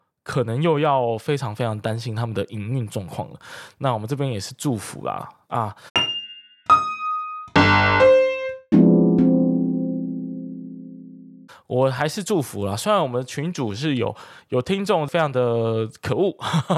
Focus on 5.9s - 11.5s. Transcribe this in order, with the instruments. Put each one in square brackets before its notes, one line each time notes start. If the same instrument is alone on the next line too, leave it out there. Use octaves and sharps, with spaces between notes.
[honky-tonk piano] F7
D#6
G1
C5
[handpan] F3 G#3 B3 C4 D4 E4
C4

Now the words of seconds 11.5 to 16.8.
我还是祝福啦。虽然我们群主是有有听众非常的可恶，